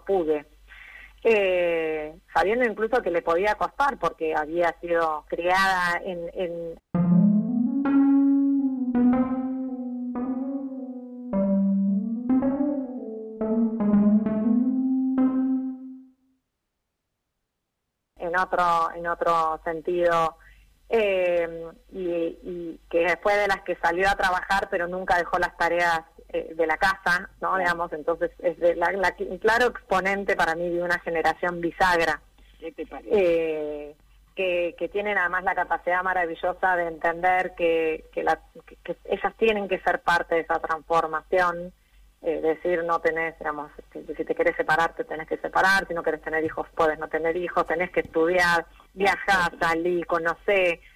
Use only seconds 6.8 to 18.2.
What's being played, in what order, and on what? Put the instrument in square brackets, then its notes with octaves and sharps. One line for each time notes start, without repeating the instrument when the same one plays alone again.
[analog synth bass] F3
G#3
A3
B3
C#4
C#4
C4
B3
B3
C4
B3
B3
C4
C#4
C4
B3
G3
A3
A#3
B3
C4
C#4
D4
C4
B3
A3
A3
A#3
G#3
G#3
A3
A3
B3
C4
C4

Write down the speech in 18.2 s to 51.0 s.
en otro en otro sentido eh, y, y que después de las que salió a trabajar pero nunca dejó las tareas eh, de la casa, ¿no? Digamos, entonces es de la, la- un claro exponente para mí de una generación bisagra ¿Qué te parece? eh, que, que tienen además la capacidad maravillosa de entender que, que, la- que- ellas tienen que ser parte de esa transformación, eh, decir no tenés, digamos, si, te querés separar, te tenés que separar, si no querés tener hijos, puedes no tener hijos, tenés que estudiar, viajar, salir, conocer,